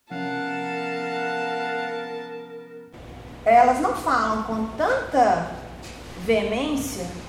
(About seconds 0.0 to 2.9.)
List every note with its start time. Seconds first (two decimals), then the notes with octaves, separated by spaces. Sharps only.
0.11 C3 F3 B3 C#4 A#4 F5 F#5 A5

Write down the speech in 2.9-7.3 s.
elas não falam com tanta veemência